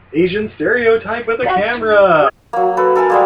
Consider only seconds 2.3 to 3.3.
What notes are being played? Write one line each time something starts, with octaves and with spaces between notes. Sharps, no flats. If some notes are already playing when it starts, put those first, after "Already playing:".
F#3 A#3
A4 B4
A4 A#4 G#5 A5
G3 G#3 A#3